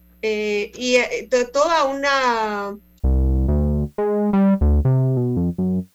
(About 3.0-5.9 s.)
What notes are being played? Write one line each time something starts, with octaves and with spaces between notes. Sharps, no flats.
C2
D2
G#3
G3
D2
C3
B2
F2
F#2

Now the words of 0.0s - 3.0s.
eh, y eh, toda una